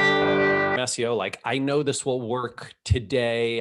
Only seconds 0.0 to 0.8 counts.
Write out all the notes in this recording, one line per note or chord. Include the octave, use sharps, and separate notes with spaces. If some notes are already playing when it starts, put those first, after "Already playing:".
Already playing: G1 G2 D3 G4
G1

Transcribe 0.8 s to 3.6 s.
SEO, like I know this will work today.